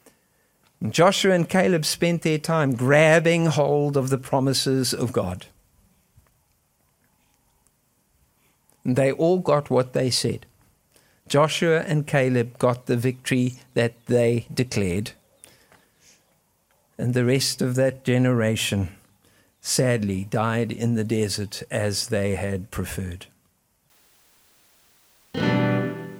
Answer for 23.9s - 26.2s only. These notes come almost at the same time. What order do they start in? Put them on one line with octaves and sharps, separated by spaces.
C4 E3 B2 D4 G3